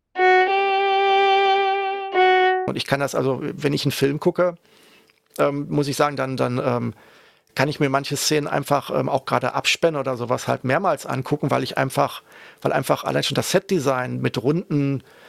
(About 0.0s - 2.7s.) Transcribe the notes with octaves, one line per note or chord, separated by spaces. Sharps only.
F#4
G4
F#4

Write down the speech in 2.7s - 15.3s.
Und ich kann das also, wenn ich einen Film gucke, ähm, muss ich sagen, dann, dann ähm, kann ich mir manche Szenen einfach ähm, auch gerade abspannen oder sowas halt mehrmals angucken, weil ich einfach, weil einfach allein schon das Setdesign mit runden